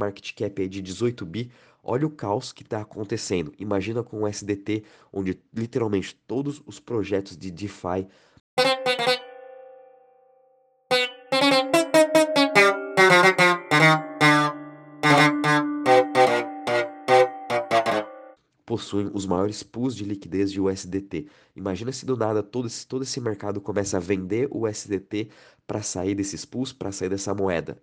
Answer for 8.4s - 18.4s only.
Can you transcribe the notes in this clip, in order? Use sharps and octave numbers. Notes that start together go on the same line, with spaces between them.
B3
C4
B3
A#3
B3
B3
C4
C#4
C4
E4
D#4
D#4
C#4
G3
F#3
F3
F#3
F3
D3
D#3
D3
D3
C#3
D3
D3
B2
B2
A#2
A#2
B2
A#2
A2
A2
G#2